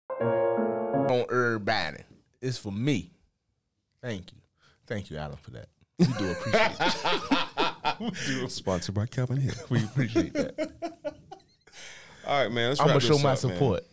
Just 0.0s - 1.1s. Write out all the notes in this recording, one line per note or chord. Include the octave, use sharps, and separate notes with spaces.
C5
A#2 A#4 C#5
A3
C#3 C#5